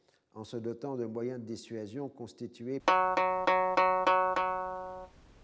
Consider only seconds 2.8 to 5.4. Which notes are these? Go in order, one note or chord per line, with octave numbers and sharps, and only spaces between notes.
F#3
F#3
F#3
F#3
F#3
F#3